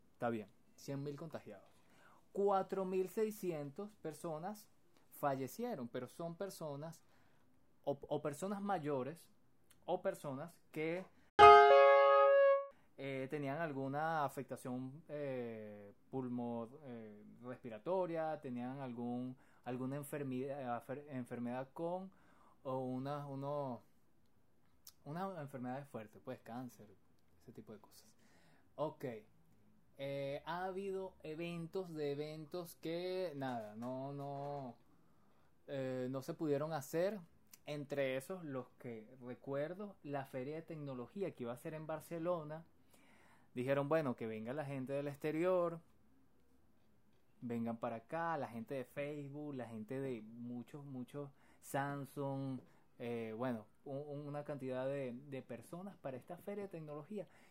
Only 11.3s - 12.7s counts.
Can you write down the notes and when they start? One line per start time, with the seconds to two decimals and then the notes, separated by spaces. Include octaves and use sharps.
11.39 G#4 F5 D#6 G6
11.70 C#5